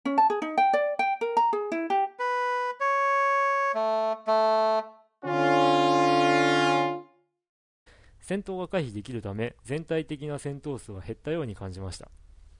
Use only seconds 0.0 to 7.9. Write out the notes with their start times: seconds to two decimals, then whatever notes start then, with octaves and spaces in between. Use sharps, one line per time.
0.05 C#4
0.18 A5
0.30 G#4
0.42 D#4
0.58 G5
0.73 D5
0.99 G5
1.21 A#4
1.37 A#5
1.53 G#4
1.72 E4
1.90 G4
2.19 B4
2.80 C#5
3.74 A3
4.27 A3
5.25 D3 C#4 F4